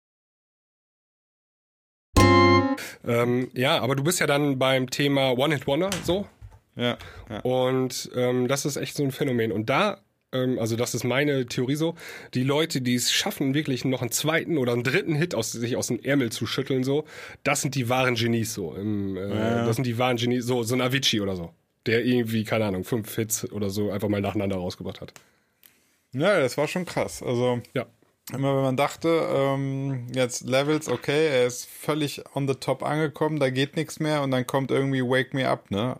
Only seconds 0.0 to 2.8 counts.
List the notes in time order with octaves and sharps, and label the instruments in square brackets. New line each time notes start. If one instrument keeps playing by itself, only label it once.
[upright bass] G2 [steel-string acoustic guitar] C4 C#4 [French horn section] F4 [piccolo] C6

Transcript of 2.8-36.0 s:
Ähm, ja, aber du bist ja dann beim Thema One-Hit-Wonder, so. Ja, ja. Und ähm, das ist echt so ein Phänomen. Und da, ähm, also das ist meine Theorie so, die Leute, die es schaffen, wirklich noch einen zweiten oder einen dritten Hit aus sich aus dem Ärmel zu schütteln, so, das sind die wahren Genies so. Im, äh, Das sind die wahren Genies, so, so ein Avicii oder so. Der irgendwie, keine Ahnung, fünf Hits oder so einfach mal nacheinander rausgebracht hat. Ja, das war schon krass. Also Ja. Immer wenn man dachte, ähm, jetzt Levels, okay, er ist völlig on the top angekommen, da geht nichts mehr und dann kommt irgendwie Wake Me Up, ne?